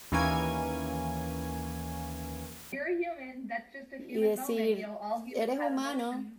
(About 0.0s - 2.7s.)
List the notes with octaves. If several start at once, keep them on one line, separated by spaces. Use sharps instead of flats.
D#2 E3 A#3 C#4 G#5